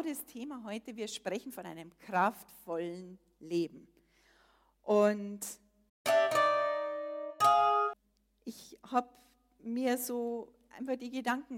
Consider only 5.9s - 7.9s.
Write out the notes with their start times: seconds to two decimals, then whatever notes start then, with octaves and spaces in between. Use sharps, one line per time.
6.06 D4 G4 E5
6.31 D#4 D5
7.40 G#4 F5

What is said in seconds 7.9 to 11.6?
ich habe mir so einfach die Gedanken